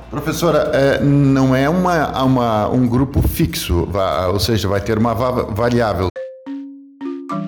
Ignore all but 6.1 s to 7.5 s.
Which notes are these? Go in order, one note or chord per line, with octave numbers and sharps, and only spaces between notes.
C5
C#4
C#4 F4
E3 G3 D4 D6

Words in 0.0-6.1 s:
Professora, é, não é uma, uma, um grupo fixo, ou seja, vai ter uma variável.